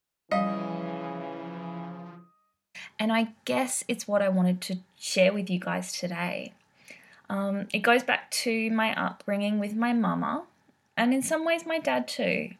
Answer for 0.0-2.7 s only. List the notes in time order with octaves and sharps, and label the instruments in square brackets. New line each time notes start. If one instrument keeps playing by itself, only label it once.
[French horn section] C#3 E3 [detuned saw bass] F3 [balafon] G3 F5 [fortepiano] D#5